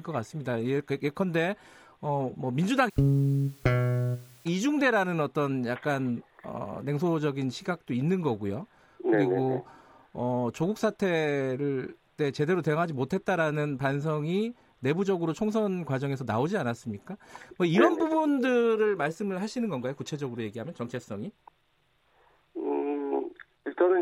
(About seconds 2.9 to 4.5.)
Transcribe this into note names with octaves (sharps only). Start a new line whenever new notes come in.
C#3
B2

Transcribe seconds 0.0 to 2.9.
것 같습니다. 예, 예컨대 어, 뭐 민주당